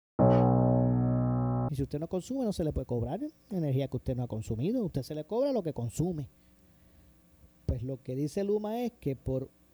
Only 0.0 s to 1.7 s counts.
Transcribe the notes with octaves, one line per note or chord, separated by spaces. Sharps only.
B1 B2 F#3